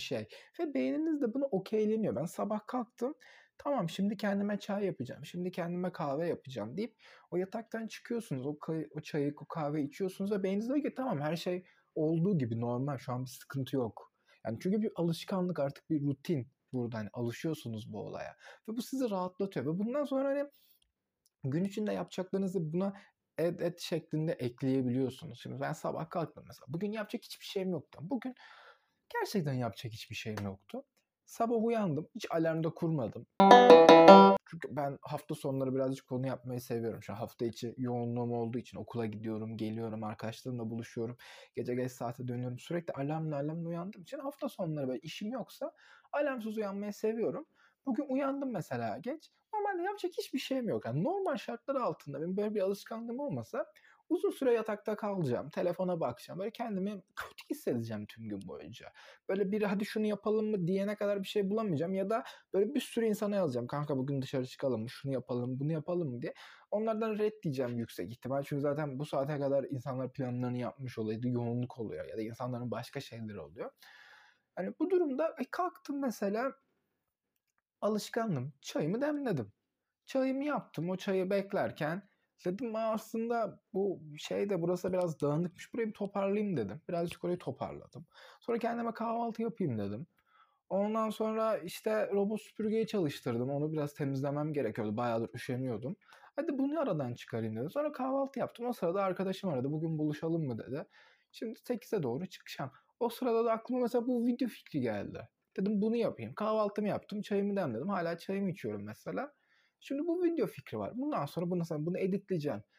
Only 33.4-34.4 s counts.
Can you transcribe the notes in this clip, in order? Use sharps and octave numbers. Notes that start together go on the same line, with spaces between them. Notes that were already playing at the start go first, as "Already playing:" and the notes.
Already playing: G3
B3
E3
E3
G3